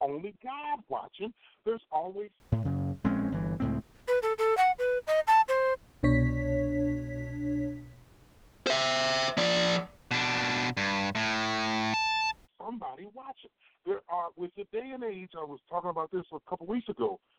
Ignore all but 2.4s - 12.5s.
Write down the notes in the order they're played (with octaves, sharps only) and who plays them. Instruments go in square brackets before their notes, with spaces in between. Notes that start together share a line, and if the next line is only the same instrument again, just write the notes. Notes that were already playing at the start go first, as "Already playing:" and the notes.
[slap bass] A2
F#2 C#3
A#1 G#3 C4 C#4
G1 E3
C#2 A2 C4
[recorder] B4
A4
A4
F#5
B4
D#5
A5
C5
[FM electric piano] C2 B2 D4 C#5 B6
[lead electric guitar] C5 E5
F3 D5
[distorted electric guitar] B2 D4
G2
A2
A5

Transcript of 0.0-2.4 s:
only God watching, there's always